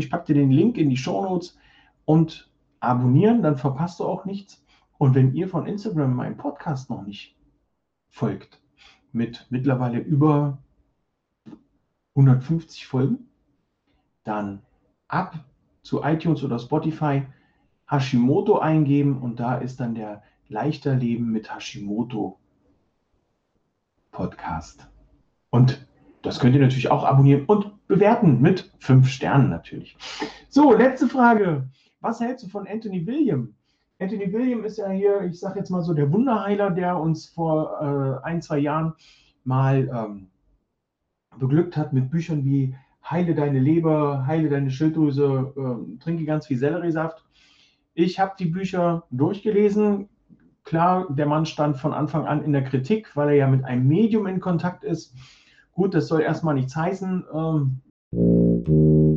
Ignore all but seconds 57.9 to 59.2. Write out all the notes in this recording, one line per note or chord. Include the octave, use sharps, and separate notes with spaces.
A#1
D#2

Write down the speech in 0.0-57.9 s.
Ich packe dir den Link in die Show Notes und abonnieren, dann verpasst du auch nichts. Und wenn ihr von Instagram meinen Podcast noch nicht folgt, mit mittlerweile über 150 Folgen. Dann ab zu iTunes oder Spotify Hashimoto eingeben und da ist dann der Leichter Leben mit Hashimoto Podcast. Und das könnt ihr natürlich auch abonnieren und bewerten mit fünf Sternen natürlich. So, letzte Frage. Was hältst du von Anthony William? Anthony William ist ja hier, ich sage jetzt mal so, der Wunderheiler, der uns vor äh, ein, zwei Jahren mal ähm, beglückt hat mit Büchern wie Heile deine Leber, heile deine Schilddrüse, äh, trinke ganz viel Selleriesaft. Ich habe die Bücher durchgelesen. Klar, der Mann stand von Anfang an in der Kritik, weil er ja mit einem Medium in Kontakt ist. Gut, das soll erstmal nichts heißen. Ähm,